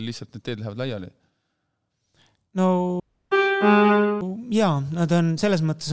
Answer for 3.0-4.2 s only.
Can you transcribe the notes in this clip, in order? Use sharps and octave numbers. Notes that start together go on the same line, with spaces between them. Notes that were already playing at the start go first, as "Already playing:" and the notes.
G4
G#3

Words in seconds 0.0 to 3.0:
lihtsalt need teed lähevad laiali no